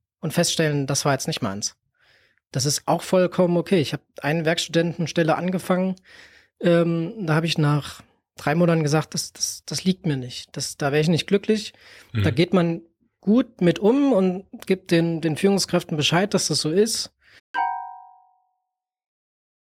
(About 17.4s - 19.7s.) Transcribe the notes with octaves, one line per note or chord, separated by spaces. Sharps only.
F#5 G5 A#5 B5 G6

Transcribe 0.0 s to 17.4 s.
und feststellen, das war jetzt nicht meins. Das ist auch vollkommen okay. Ich habe eine Werkstudentenstelle angefangen. Ähm, da habe ich nach drei Monaten gesagt, das, das, das liegt mir nicht. Das, da wäre ich nicht glücklich. Mhm. Da geht man gut mit um und gibt den, den Führungskräften Bescheid, dass das so ist.